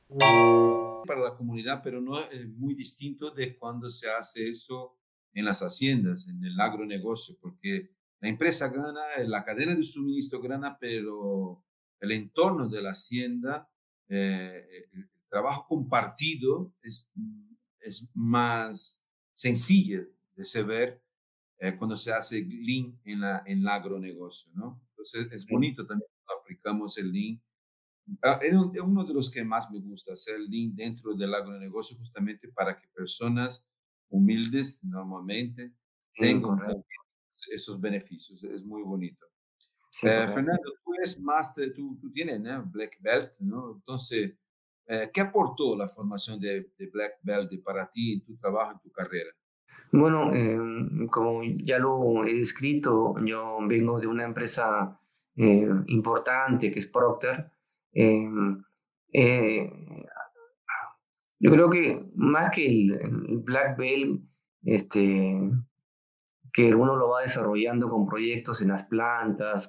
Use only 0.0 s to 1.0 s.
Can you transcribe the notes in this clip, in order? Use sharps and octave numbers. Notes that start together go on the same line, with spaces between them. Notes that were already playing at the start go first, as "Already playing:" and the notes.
C#3
A#2 C#5 E5 G5 A#5 C#6